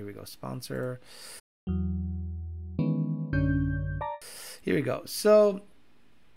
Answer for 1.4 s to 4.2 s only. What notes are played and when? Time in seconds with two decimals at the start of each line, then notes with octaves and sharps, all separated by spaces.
1.67 E2 F#3
2.79 D#3 E3 G#3 B3 C#4
3.33 A1 F#2 D3 C#4 G6
4.01 D5 A5 A#5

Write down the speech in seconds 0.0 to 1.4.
Here we go, sponsor.